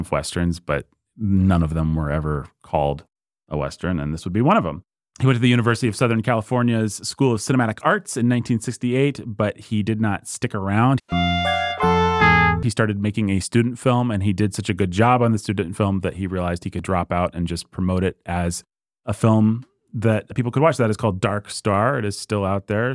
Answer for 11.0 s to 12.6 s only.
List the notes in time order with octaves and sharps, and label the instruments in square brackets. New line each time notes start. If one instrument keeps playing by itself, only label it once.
[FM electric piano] F2 [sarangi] F5
[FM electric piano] D5 F#5 G#6
[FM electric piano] F2 F#5 C6 [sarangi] A4
[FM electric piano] E2 G#2 [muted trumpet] G#4